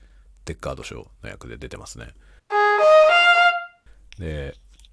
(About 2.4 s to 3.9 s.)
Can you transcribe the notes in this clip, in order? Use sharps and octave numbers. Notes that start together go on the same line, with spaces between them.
G#4
D#5
F5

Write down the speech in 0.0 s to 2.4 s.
デッカード賞の役で出てますね。